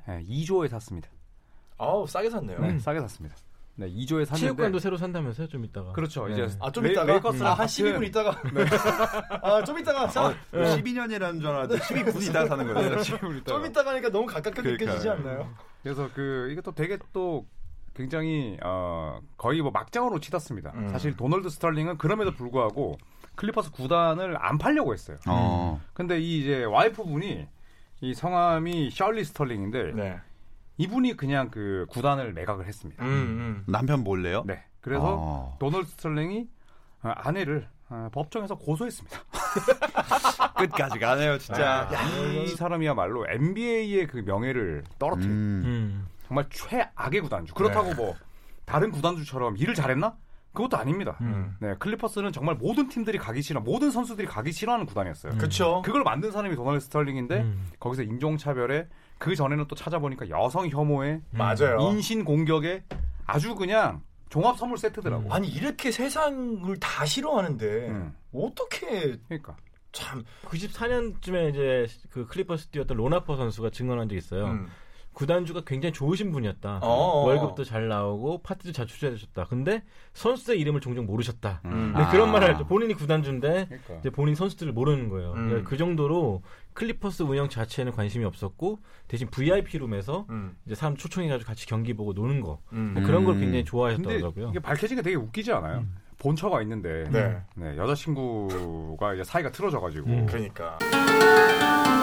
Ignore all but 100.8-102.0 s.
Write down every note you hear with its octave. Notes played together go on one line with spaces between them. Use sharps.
A#4
C#4
A4
F#4
G#4
G5
D4
C4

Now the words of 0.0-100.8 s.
예, 2조에 샀습니다. 아우 싸게 샀네요. 네, 싸게 샀습니다. 네, 2조에 샀는데 체육관도 새로 산다면서요, 좀 이따가. 그렇죠. 네. 이제 아좀 레- 있다가 레이커스랑 아, 한 같은- 12분 있다가 아좀 있다가 자, 어, 12년이라는 줄 알았는데 12분 이따가 사는 거예요. 좀 있다가 하니까 너무 가깝게 그러니까요. 느껴지지 않나요? 그래서 그 이게 또 되게 또 굉장히 어 거의 뭐 막장으로 치닫습니다. 음. 사실 도널드 스털링은 그럼에도 불구하고 클리퍼스 구단을 안 팔려고 했어요. 어. 근데 이 이제 와이프 분이 이 성함이 셜리 스털링인데 네. 이분이 그냥 그 구단을 매각을 했습니다. 음, 음. 남편 몰래요? 네. 그래서 어. 도널드 스털링이 어, 아내를 어, 법정에서 고소했습니다. 끝까지 가네요, 진짜. 이 사람이야말로 NBA의 그 명예를 떨어뜨린 음. 음. 정말 최악의 구단주. 그렇다고 뭐 다른 구단주처럼 일을 잘했나? 그것도 아닙니다. 음. 네, 클리퍼스는 정말 모든 팀들이 가기 싫어, 모든 선수들이 가기 싫어하는 구단이었어요. 음. 그쵸. 그걸 만든 사람이 도널드 스털링인데 음. 거기서 인종 차별에 그 전에는 또 찾아보니까 여성 혐오에 맞아요. 인신 공격에 아주 그냥 종합 선물 세트더라고. 아니 이렇게 세상을 다 싫어하는데 음. 어떻게 그러니까. 참 94년쯤에 이제 그 클리퍼스 뛰었던 론 하퍼 선수가 증언한 적이 있어요. 음. 구단주가 굉장히 좋으신 분이었다. 어어. 월급도 잘 나오고 파티도 잘 초청해줬다. 근데 선수의 이름을 종종 모르셨다. 음. 근데 아. 그런 말을 할때 본인이 구단주인데 그러니까. 이제 본인 선수들을 모르는 거예요. 음. 그러니까 그 정도로 클리퍼스 운영 자체에는 관심이 없었고 대신 VIP 룸에서 음. 이제 사람 초청해가지고 같이 경기 보고 노는 거 음. 그런 걸 음. 굉장히 좋아하셨더라고요. 이게 밝혀진 게 되게 웃기지 않아요? 본처가 있는데 네. 네, 여자친구가 이제 사이가 틀어져가지고 음. 그러니까